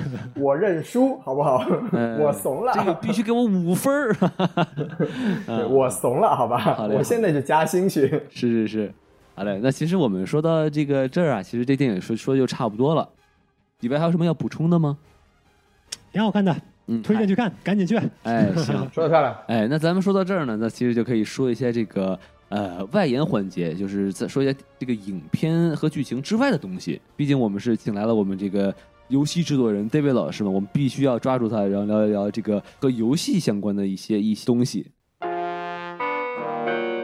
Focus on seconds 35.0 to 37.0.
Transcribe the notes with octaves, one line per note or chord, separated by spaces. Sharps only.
F3 F4 G#4 F5
B3 D4 B5
A#2 D#3 G3
F#3 F4 G6